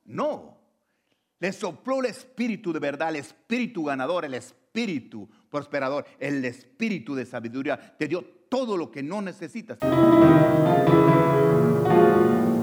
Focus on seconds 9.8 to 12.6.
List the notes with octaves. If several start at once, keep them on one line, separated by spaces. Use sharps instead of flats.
C3 D#4
E4
G3 D#4
E4
C3 D#3 D#4
D#3
C#3 F3 F4
C#3 E3 E4
C#3 E3 E4
C#3
A#2
A#2
F#4
F3 G#3 F4
A#2
A2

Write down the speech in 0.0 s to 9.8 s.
No. Le sopló el espíritu de verdad, el espíritu ganador, el espíritu prosperador, el espíritu de sabiduría. Te dio todo lo que no necesitas.